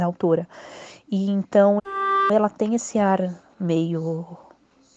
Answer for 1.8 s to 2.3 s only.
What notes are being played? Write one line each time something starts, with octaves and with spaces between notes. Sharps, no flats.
G4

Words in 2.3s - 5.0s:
ela tem esse ar meio.